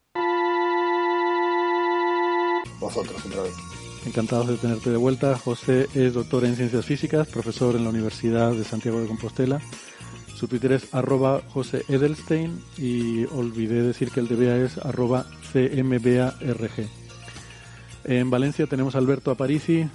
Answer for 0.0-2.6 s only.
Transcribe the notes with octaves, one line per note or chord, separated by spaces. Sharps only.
F4 A5 B5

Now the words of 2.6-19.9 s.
vosotros otra vez. Encantados de tenerte de vuelta. José es doctor en ciencias físicas, profesor en la Universidad de Santiago de Compostela. Su Twitter es arroba José Edelstein y olvidé decir que el de Bea es arroba CMBARG. En Valencia tenemos a Alberto Aparici.